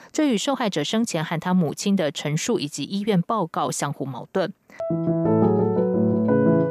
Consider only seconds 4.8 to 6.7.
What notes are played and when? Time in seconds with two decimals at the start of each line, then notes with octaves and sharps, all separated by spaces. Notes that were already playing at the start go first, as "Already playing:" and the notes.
Already playing: E5
4.90 E3
5.07 E3
5.24 A2 A4
5.42 F#3 G#4
5.59 F#3 A4
5.76 F#3 B4
5.94 A2
6.11 A2
6.28 C#3 B4
6.46 E3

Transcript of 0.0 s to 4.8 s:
这与受害者生前和他母亲的陈述以及医院报告相互矛盾。